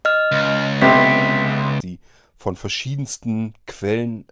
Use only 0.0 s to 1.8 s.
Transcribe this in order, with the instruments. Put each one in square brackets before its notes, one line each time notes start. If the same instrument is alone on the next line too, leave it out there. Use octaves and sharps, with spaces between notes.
[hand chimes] D#5 F6
[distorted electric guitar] C#2
[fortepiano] B1 C3 [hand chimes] B6